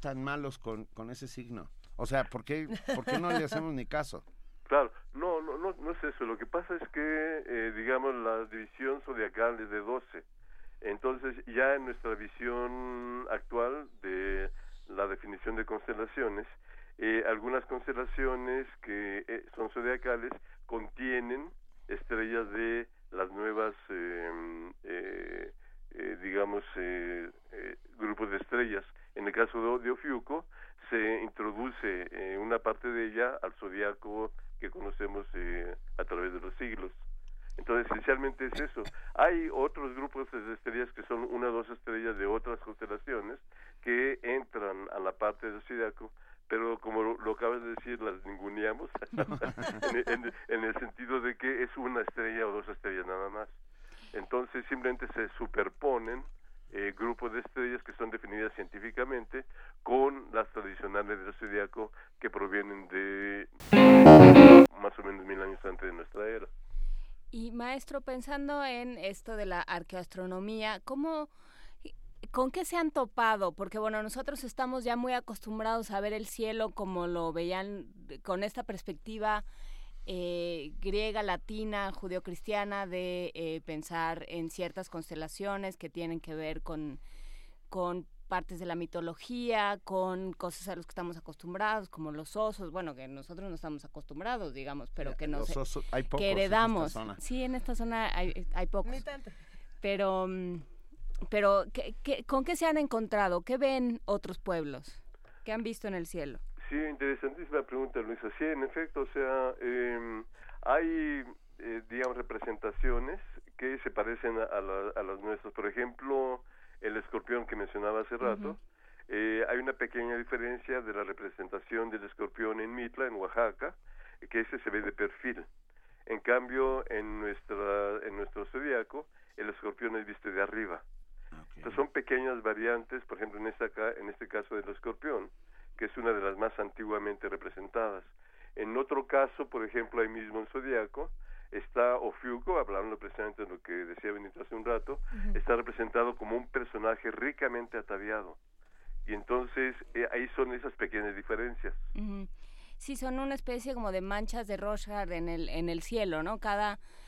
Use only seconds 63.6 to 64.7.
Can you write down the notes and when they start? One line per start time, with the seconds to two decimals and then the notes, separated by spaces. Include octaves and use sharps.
63.73 G#3 C4
64.05 D#2
64.19 F#2 B2 D3
64.35 G1 C#4 C5 D5
64.49 A#2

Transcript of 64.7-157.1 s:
más o menos mil años antes de nuestra era. Y maestro, pensando en esto de la arqueoastronomía, ¿cómo, ¿con qué se han topado? Porque bueno, nosotros estamos ya muy acostumbrados a ver el cielo como lo veían con esta perspectiva eh, griega, latina, judeocristiana de eh, pensar en ciertas constelaciones que tienen que ver con, con partes de la mitología, con cosas a las que estamos acostumbrados, como los osos, bueno, que nosotros no estamos acostumbrados, digamos, pero que nos que heredamos. Sí, en esta zona hay, hay pocos. Pero, mm, pero ¿qué, qué, con qué se han encontrado? ¿Qué ven otros pueblos? ¿Qué han visto en el cielo? Sí, interesantísima pregunta, Luisa. Sí, en efecto, o sea, eh, hay, eh, digamos, representaciones que se parecen a, a, a las nuestras. Por ejemplo, el escorpión que mencionaba hace rato. eh, hay una pequeña diferencia de la representación del escorpión en Mitla, en Oaxaca, que ese se ve de perfil. En cambio, en nuestra en nuestro zodiaco, el escorpión es visto de arriba. Entonces son pequeñas variantes, por ejemplo, en esta en este caso del escorpión, que es una de las más antiguamente representadas. En otro caso, por ejemplo, ahí mismo en zodiaco, está Ofiuco, hablando precisamente de lo que decía Benito hace un rato, está representado como un personaje ricamente ataviado. Y entonces eh, ahí son esas pequeñas diferencias. Sí, son una especie como de manchas de Rorschach en el, en el cielo, ¿no? Cada,